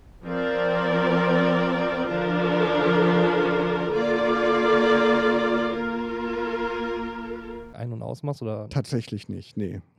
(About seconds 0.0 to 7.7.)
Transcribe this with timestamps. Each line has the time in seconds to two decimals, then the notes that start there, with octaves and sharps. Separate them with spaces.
0.25 F3 C4 A#4 D5
2.07 D3 F3 D4 F4 A#4
3.88 D3 A#3 F4 D5
5.71 A#3 F4 A#4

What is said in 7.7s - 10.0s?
ein- und ausmachst? Oder? Tatsächlich nicht, nee.